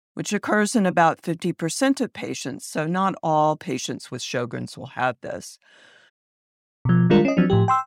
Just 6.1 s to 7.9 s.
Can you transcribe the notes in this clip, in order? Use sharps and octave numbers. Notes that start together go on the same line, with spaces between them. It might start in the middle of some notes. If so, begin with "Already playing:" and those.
B2 F3
D#3 G3 G#3 D4 F4 A#4
C#4 D#5
F3 F#3 C4 D4
A2 F3 G4
G5 C6 E6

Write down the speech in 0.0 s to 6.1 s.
which occurs in about 50% of patients. So, not all patients with Sjogren's will have this.